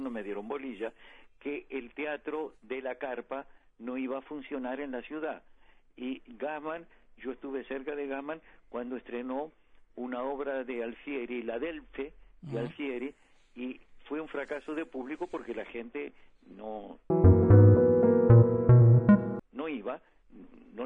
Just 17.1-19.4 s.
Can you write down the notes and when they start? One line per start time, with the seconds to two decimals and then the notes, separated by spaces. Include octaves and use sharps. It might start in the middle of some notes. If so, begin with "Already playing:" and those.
Already playing: E3 F#3
17.24 F#2 A#3
17.43 A#3
17.50 G#2 B3
17.76 B3
18.03 A#3
18.30 A#2
18.69 B2
18.81 A#2
18.93 B2
19.09 G#3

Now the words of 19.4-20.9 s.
no iba, no